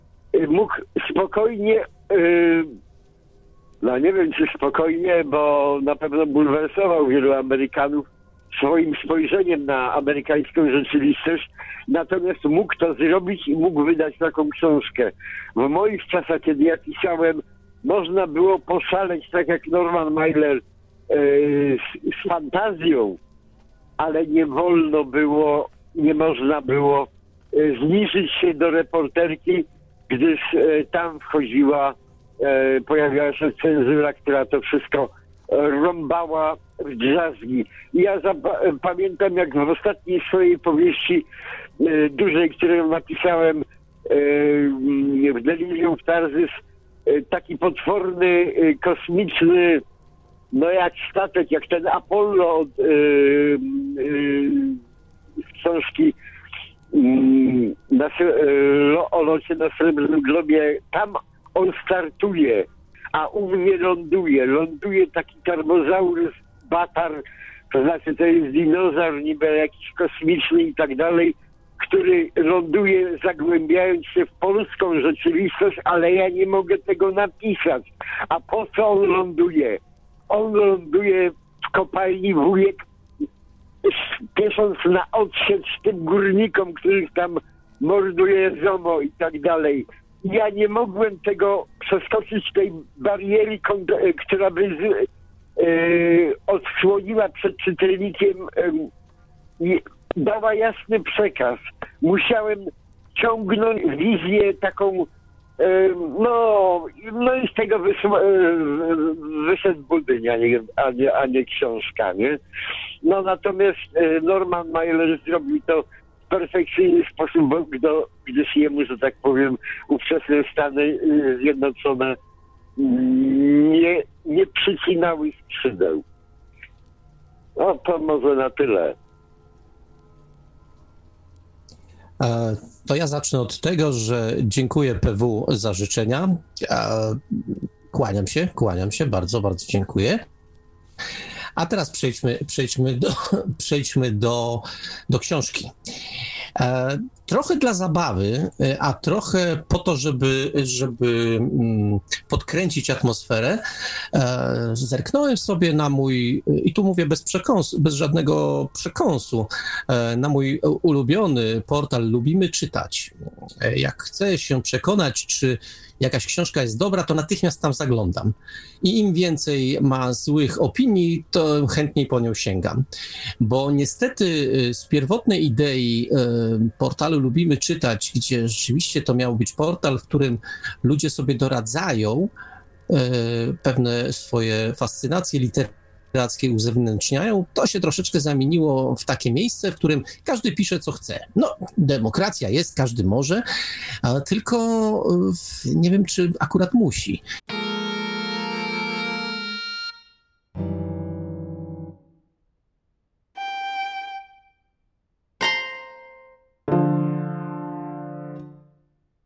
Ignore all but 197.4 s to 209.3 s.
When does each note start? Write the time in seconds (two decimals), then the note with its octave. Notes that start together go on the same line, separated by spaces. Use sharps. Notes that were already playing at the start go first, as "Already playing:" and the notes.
197.50 F3 G#3 A#3 A4 A#4
200.55 F#2 D#3 E3 G3
203.38 G5
205.41 C5 A#5 C6
206.68 D3 F3